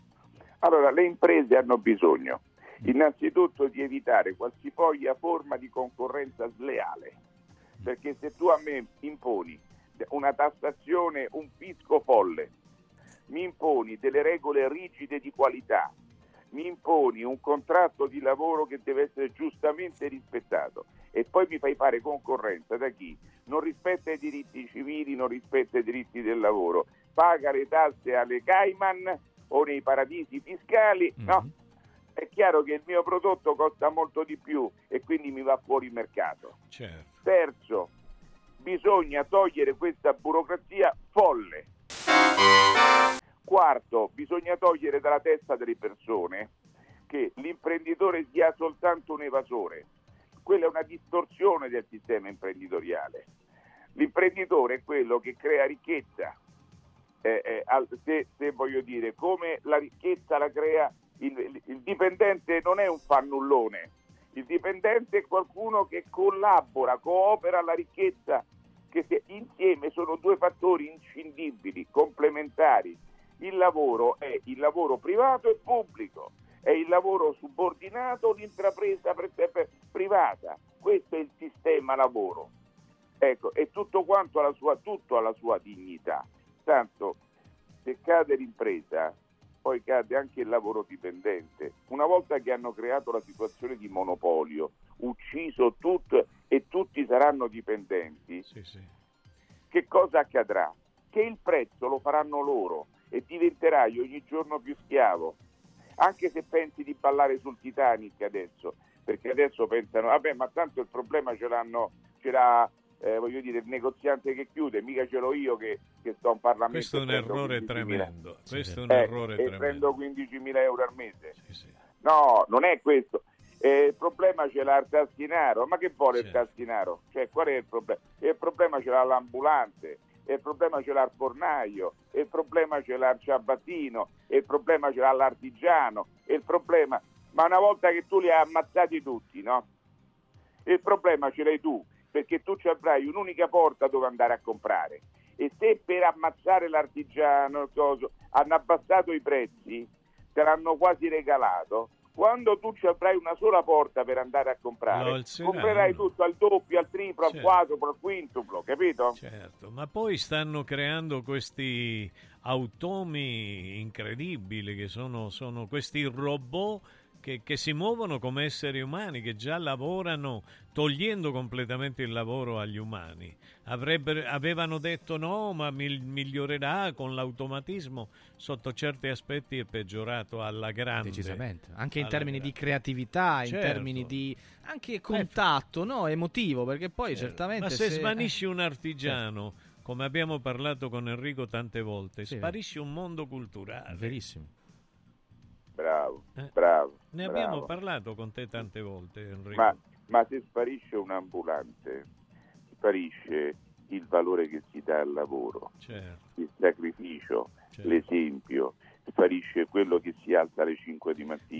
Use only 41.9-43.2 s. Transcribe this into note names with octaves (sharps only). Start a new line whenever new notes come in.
C#4 D#4 E4 F#4 C5 F5
G2 B5 C6
A#3 C4 F#4 A4 D5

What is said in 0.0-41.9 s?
Allora, le imprese hanno bisogno innanzitutto di evitare qualsivoglia forma di concorrenza sleale, perché se tu a me imponi una tassazione, un fisco folle, mi imponi delle regole rigide di qualità, mi imponi un contratto di lavoro che deve essere giustamente rispettato e poi mi fai fare concorrenza da chi? Non rispetta i diritti civili, non rispetta i diritti del lavoro, paga le tasse alle Cayman o nei paradisi fiscali, no? È chiaro che il mio prodotto costa molto di più e quindi mi va fuori mercato. Certo. Terzo, bisogna togliere questa burocrazia folle.